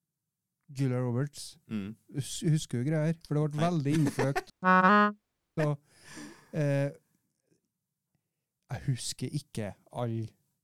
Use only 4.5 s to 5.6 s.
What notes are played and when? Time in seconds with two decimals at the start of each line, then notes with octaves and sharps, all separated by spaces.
4.65 F#3
4.82 F#3
4.89 G#3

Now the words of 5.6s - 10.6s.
og eh, Jeg husker ikke all eh,